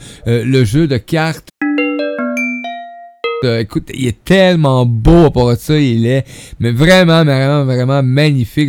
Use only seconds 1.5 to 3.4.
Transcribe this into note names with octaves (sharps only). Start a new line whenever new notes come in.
D4
B4
D5
B3
D7
F5
A#4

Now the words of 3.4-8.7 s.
écoute, il est tellement beau à part ça, il est mais vraiment, vraiment, vraiment magnifique.